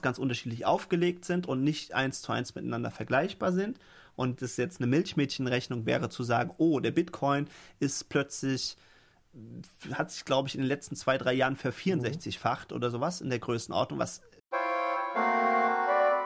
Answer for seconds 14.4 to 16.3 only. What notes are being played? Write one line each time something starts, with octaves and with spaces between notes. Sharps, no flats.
E4 F4 C5 C#5 G5
A3 A#3 C4 F#4 F5
D5 B5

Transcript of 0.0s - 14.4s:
ganz unterschiedlich aufgelegt sind und nicht eins zu eins miteinander vergleichbar sind und das jetzt eine Milchmädchenrechnung wäre zu sagen, oh, der Bitcoin ist plötzlich hat sich, glaube ich, in den letzten zwei, drei Jahren ver-64-facht oder sowas in der Größenordnung, was